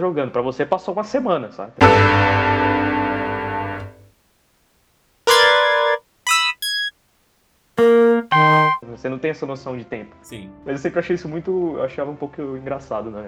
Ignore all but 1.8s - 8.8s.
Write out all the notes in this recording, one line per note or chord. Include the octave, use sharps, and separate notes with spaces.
G#1 G2 D4 A4 B4 E6
A#4 B4 D5 C6 G#6 A6
B5 D#6 E6
G#6
A#3 A#4
D#3 G5 C6